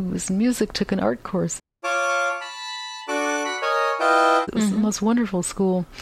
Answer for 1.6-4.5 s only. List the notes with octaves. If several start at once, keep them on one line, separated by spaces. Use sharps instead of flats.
F4 C#5 A5 D6
A5 B5
D4 F#4 A4 A5 D6 F#6
F#5 B5
A#4 C#5 D#5 G#5
E4 F4 B4 D#5 G5 A5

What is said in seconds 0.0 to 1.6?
was in music took an art course.